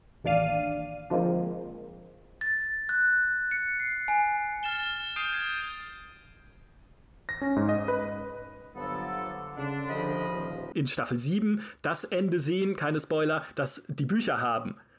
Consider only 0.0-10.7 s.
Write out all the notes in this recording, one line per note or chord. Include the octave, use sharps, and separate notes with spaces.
A1 D#2 D4 D5 F5 D#7
D3 F3 G#3 A#3 C4
A6
F#6
C#7
C7
G#5
F6 A6 E7 G7
D#6 G6 C7 D7 D#7
G#6
A#6
C#4
G#2
D#5
B4
G1 F3 F#3 B3 A4
D3
C#3 D4
C2 D3 F3 D#5 B5
D#1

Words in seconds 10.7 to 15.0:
in Staffel 7 das Ende sehen, keine Spoiler, dass die Bücher haben.